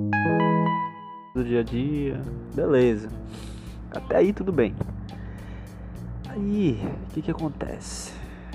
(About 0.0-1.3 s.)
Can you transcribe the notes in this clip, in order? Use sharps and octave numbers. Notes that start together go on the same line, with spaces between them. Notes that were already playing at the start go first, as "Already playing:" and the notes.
Already playing: G#2
G#5
E3 G#3
B5
B5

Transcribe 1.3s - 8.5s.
do dia a dia. Beleza. Até aí tudo bem. Aí, o que que acontece?